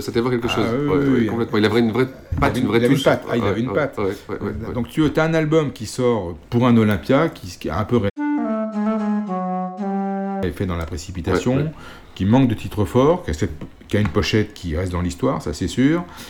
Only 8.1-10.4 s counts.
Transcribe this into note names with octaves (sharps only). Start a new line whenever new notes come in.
D4
A#3
A3
G#3
A3
G#3
F#3
G#3
G3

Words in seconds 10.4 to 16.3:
fait dans la précipitation, ouais. qui manque de titres forts, qui a, cette- qui a une pochette qui reste dans l'histoire, ça c'est sûr,